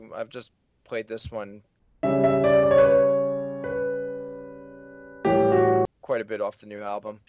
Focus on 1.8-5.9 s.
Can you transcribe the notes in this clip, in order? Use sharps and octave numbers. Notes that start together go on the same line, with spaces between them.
C#3 G3 E5
E5
D5
D5
C#5
B4
C#5
B4
A2 E3 G3 G4
F#4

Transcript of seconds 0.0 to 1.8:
I've just played this one